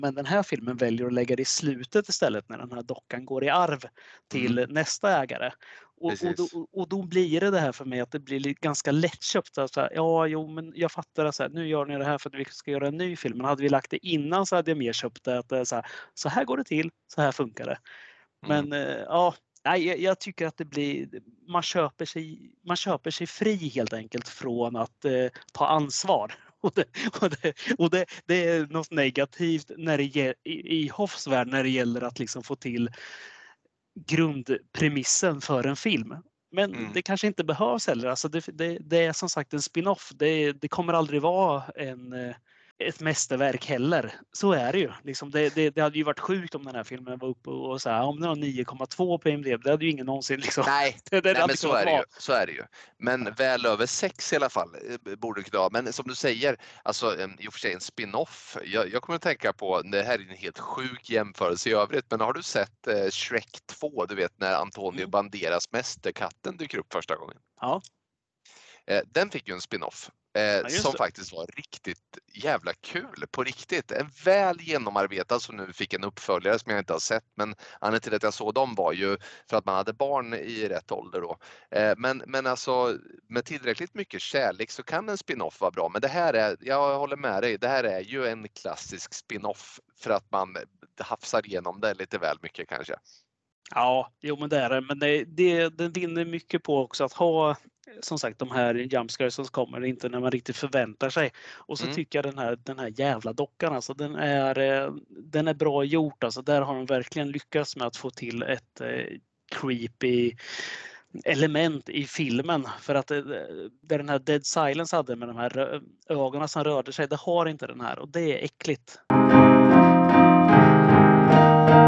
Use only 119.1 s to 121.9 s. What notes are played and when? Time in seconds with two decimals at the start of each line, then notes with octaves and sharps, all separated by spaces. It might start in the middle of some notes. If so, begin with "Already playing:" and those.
Already playing: C3 G#3 C4 D#4
119.29 C3 G#3 C4 D#4
119.69 F3 C4 D#4
120.09 F3 C4 D#4
120.48 C3 D#3 G#3
120.88 C3 D#3 G#3
121.28 D#3 A#3 D#4
121.67 D#3 A#3 D#4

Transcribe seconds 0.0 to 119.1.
Men den här filmen väljer att lägga det i slutet istället när den här dockan går i arv till mm. nästa ägare. Och, och, då, och då blir det det här för mig att det blir ganska lättköpt. Alltså, ja, jo, men jag fattar att så här, nu gör ni det här för att vi ska göra en ny film. Men hade vi lagt det innan så hade jag mer köpt det. Att så, här, så här går det till, så här funkar det. Men mm. eh, ja, jag, jag, tycker att det blir, man köper sig, man köper sig fri helt enkelt från att eh, ta ansvar. Och, det, och, det, och det, det, är något negativt när det, i, i Hoffs värld när det gäller att liksom få till grundpremissen för en film. Men mm. det kanske inte behövs heller. Alltså det, det, det är som sagt en spin-off. Det, det kommer aldrig vara en eh, ett mästerverk heller. Så är det ju. Liksom det, det, det, hade ju varit sjukt om den här filmen var uppe och så här, om den har 9,2 på IMDB. Det hade ju ingen någonsin liksom. Nej, det, nej men så är, det ju, så är det ju. Men väl över 6 i alla fall eh, borde det kunna vara. Men som du säger, alltså i och för sig en spin-off. Jag, jag kommer att tänka på, det här är en helt sjuk jämförelse i övrigt, men har du sett eh, Shrek 2? Du vet när Antonio mm. Banderas Mästerkatten dyker upp första gången. Ja. Eh, den fick ju en spin-off Eh, ja, som det. faktiskt var riktigt jävla kul på riktigt. En väl genomarbetad som nu fick en uppföljare som jag inte har sett men anledningen till att jag såg dem var ju för att man hade barn i rätt ålder då. Eh, men, men alltså med tillräckligt mycket kärlek så kan en spin-off vara bra men det här är, jag håller med dig, det här är ju en klassisk spin-off för att man hafsar igenom det lite väl mycket kanske. Ja, jo men det är det. Men det, det, den vinner mycket på också att ha som sagt de här jumpscares som kommer inte när man riktigt förväntar sig. Och så mm. tycker jag den här, den här jävla dockan alltså den är, eh, den är bra gjort alltså. Där har de verkligen lyckats med att få till ett eh, creepy element i filmen. För att det, eh, det den här Dead Silence hade med de här ögonen som rörde sig, det har inte den här och det är äckligt.